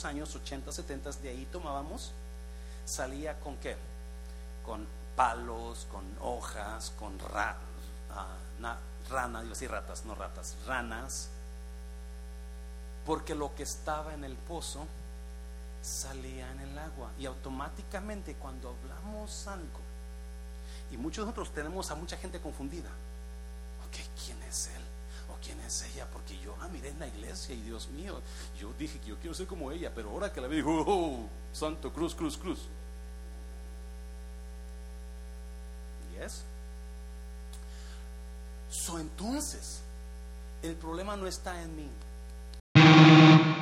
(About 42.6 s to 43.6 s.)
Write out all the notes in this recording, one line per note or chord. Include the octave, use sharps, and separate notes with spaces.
D#3 E3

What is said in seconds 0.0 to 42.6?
años 80, 70, de ahí tomábamos, salía con qué? Con palos, con hojas, con ra, uh, ranas, yo ratas, no ratas, ranas, porque lo que estaba en el pozo salía en el agua y automáticamente cuando hablamos algo, y muchos de nosotros tenemos a mucha gente confundida, ok, ¿quién es él? ¿quién es ella? Porque yo la ah, miré en la iglesia y Dios mío, yo dije que yo quiero ser como ella, pero ahora que la vi, dijo, oh, santo, cruz, cruz, cruz. ¿Y es? So, entonces, el problema no está en mí,